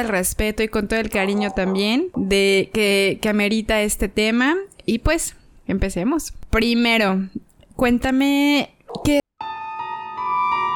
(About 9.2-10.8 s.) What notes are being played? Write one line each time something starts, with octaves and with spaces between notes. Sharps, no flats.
A5 D#6
A#5
B5 D6
A#5
B5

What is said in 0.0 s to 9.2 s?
el respeto y con todo el cariño también de que, que amerita este tema. Y pues, empecemos. Primero, cuéntame, ¿qué